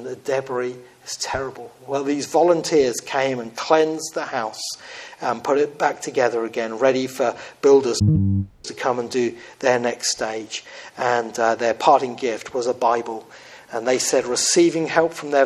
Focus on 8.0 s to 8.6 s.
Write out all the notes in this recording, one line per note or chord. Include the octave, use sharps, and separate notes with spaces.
G#2
D#3
G2